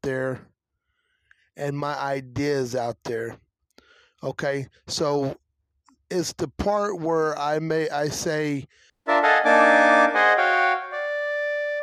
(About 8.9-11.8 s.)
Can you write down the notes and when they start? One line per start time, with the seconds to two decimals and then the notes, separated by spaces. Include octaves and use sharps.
9.08 D4 F4 A#4 E5 A5
9.23 A4 D#5 F5 F#5 G#5 A5
9.45 A#3 D4 D#4 G#5 A5 D6
10.15 G#4 C5 D#5 F#5 G#5
10.38 F#4 C#5 F5 G5
10.92 D5